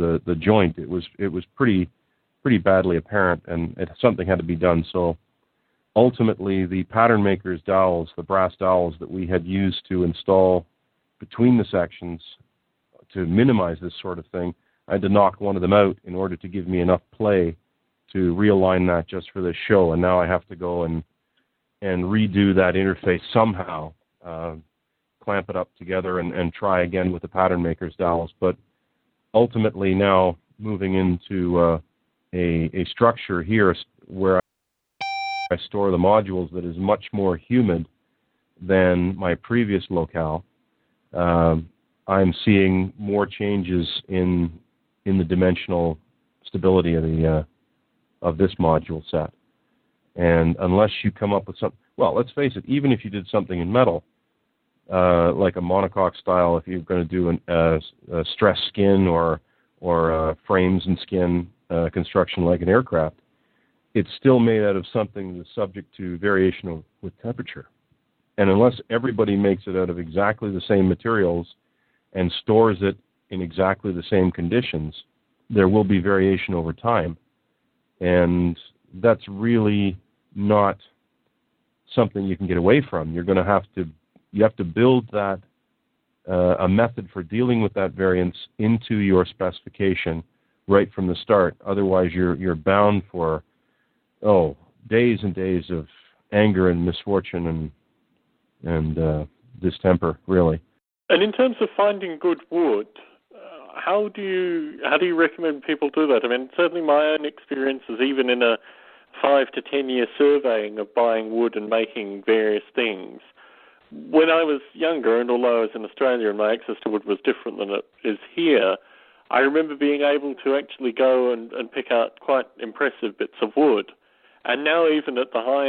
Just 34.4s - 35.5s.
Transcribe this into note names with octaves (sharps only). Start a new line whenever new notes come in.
G5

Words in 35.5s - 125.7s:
I store the modules that is much more humid than my previous locale, um, I'm seeing more changes in in the dimensional stability of the uh, of this module set. And unless you come up with something, well, let's face it, even if you did something in metal, uh, like a monocoque style, if you're going to do an, uh, a stress skin or or uh, frames and skin uh, construction like an aircraft, it's still made out of something that's subject to variation with temperature. And unless everybody makes it out of exactly the same materials and stores it in exactly the same conditions, there will be variation over time. And that's really not something you can get away from. You're going to have to you have to build that uh, a method for dealing with that variance into your specification right from the start. Otherwise, you're you're bound for oh days and days of anger and misfortune and and uh, distemper, really. And in terms of finding good wood, uh, how do you how do you recommend people do that? I mean, certainly my own experience is even in a five to ten year surveying of buying wood and making various things, when I was younger, and although I was in Australia and my access to wood was different than it is here, I remember being able to actually go and, and pick out quite impressive bits of wood. And now, even at the high